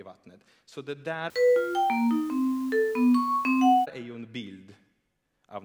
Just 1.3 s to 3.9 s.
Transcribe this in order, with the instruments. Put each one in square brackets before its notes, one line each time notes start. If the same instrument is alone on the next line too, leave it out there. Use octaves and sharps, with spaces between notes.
[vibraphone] B4
F4
G5
A#3
D#4
C4
A4
B3
C#6
C4
F#5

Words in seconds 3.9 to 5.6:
är ju en bild av